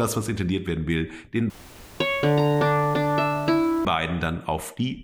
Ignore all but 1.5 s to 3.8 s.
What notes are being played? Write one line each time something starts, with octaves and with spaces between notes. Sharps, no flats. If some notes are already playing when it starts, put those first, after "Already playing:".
C#5
D3
A#5
D4
D4
E5
E4